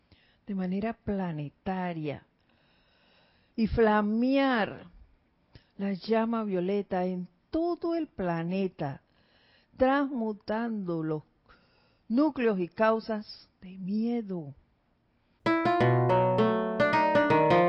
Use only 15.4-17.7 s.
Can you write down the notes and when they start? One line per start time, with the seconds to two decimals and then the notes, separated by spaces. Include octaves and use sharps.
15.46 E4
15.65 F4
15.80 B2
16.09 F#3
16.38 A3
16.80 D4
16.93 D#4
17.15 D4
17.30 D#3
17.50 F3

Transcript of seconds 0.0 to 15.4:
de manera planetaria y flamear la llama violeta en todo el planeta, transmutando los núcleos y causas de miedo